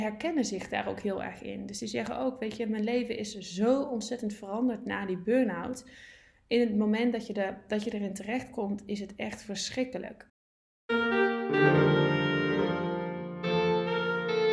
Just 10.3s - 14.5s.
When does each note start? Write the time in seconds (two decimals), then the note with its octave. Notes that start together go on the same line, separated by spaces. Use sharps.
10.89 A#3 A#4
11.11 G4
11.49 D3
11.53 D#3 G4
11.65 F3
11.74 G3 A#4
12.50 G3
12.59 F3
13.43 F3 A4
13.87 A#4
14.28 A4